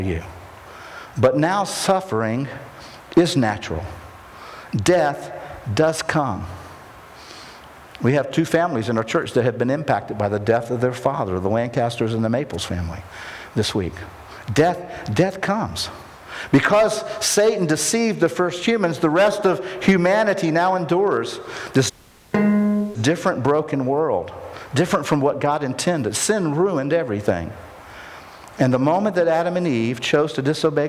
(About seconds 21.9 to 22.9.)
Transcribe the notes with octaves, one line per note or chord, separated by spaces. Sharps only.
G#3